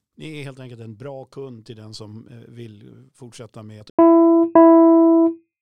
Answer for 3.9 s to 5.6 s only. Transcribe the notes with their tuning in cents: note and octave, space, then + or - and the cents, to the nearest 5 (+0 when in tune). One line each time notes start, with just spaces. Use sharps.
E4 +20
E4 +5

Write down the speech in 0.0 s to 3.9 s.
Ni är helt enkelt en bra kund till den som eh, vill fortsätta med att